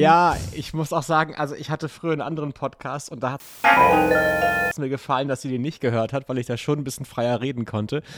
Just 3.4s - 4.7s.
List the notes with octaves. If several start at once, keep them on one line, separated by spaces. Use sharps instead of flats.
A#3 C4 C#4 F5 G#5 A5 D#7
C2 F2 B5
D#4 B4 G5 G#5
D#5 F6 A6
B4 F5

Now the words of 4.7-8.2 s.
es mir gefallen, dass sie den nicht gehört hat, weil ich da schon ein bisschen freier reden konnte.